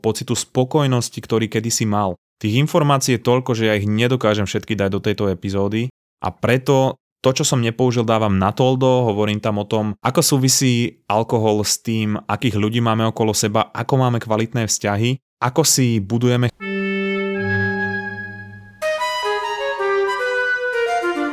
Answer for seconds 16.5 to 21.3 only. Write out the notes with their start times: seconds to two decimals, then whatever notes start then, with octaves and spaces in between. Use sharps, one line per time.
16.62 G3 A4
17.35 G#2 G#5
18.82 D#5
18.99 B5
19.24 G#4
19.42 A#5
19.59 C#5
19.78 G4
20.07 B5
20.19 B4
20.73 A#4
20.87 F5
21.02 F4
21.15 D4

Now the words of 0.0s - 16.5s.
pocitu spokojnosti, ktorý kedysi mal. Tých informácií je toľko, že ja ich nedokážem všetky dať do tejto epizódy a preto to, čo som nepoužil, dávam na toldo, hovorím tam o tom, ako súvisí alkohol s tým, akých ľudí máme okolo seba, ako máme kvalitné vzťahy ako si budujeme